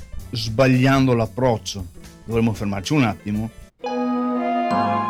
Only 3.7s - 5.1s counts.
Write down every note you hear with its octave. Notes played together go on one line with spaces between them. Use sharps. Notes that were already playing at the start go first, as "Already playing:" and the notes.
B3 B4 D#5 G#5
F4
G#2 G3 A3 G#5 C6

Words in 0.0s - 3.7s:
sbagliando l'approccio dovremmo fermarci un attimo,